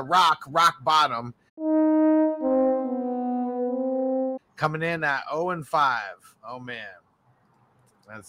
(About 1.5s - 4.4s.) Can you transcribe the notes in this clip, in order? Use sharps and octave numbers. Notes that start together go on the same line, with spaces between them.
D#4
C4
B3
C4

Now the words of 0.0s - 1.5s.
Rock, Rock Bottom,